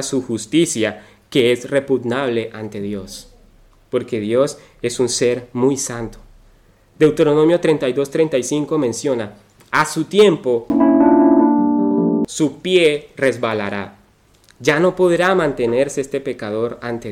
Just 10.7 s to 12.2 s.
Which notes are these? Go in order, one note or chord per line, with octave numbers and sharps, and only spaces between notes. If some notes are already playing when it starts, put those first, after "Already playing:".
Already playing: A#3 C#4 D4 E4
C#4 E4
D4 F4
C#4 E4
A#3 D4
G3
G3
G3
F3 A3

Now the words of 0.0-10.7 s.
su justicia, que es repugnable ante Dios. porque Dios es un ser muy santo. Deuteronomio 32-35 menciona, a su tiempo